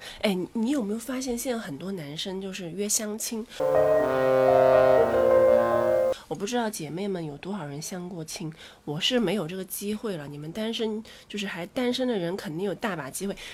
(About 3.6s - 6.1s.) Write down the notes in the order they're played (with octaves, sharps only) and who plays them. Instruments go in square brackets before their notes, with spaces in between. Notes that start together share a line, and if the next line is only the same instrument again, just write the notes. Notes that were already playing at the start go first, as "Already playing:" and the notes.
Already playing: [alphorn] D3 [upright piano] A#4 C5
[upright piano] D#5
[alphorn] C3
[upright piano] F5
D#5
[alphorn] A#2 [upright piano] A#4
[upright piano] C5
C5
[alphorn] A#2 [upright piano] D5
[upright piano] D#5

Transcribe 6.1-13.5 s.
我不知道姐妹们有多少人相过亲，我是没有这个机会了。你们单身就是还单身的人肯定有大把机会。